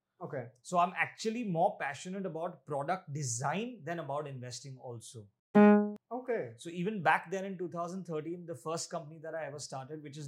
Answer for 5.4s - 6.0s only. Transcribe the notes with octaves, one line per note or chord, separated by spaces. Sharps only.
G#3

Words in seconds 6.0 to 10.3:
Okay. So even back then in 2013, the first company that I ever started, which has